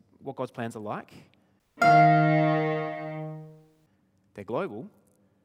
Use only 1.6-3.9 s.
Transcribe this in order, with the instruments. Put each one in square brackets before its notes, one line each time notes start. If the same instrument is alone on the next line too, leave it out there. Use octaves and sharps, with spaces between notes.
[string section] D#3 [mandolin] F5